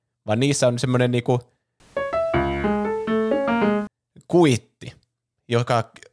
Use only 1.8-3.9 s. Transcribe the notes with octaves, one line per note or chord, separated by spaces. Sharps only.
C#5
E5
C#2
G#3
A4
A3
C#4
A#3
G#3